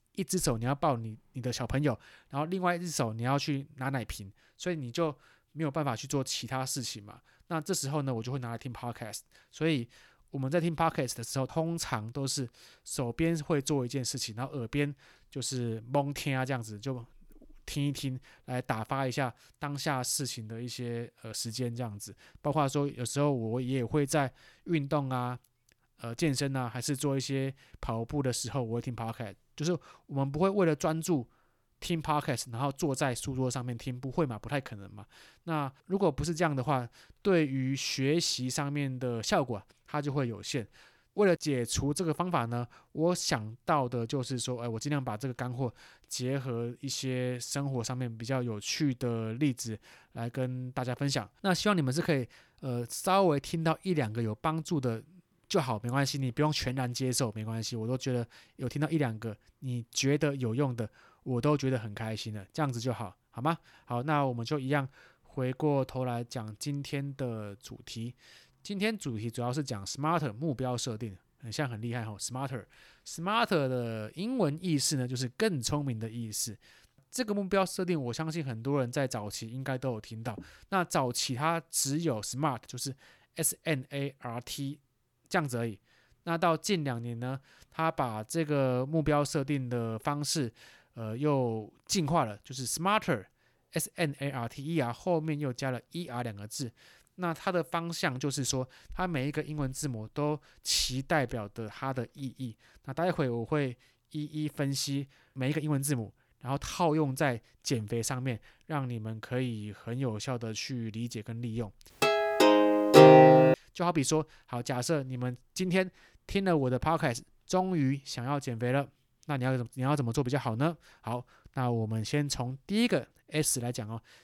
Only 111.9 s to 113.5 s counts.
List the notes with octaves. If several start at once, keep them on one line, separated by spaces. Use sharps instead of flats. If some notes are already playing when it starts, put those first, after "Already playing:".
G#4 E5
G#3 D#4 C5
C3 D#3 G4 C5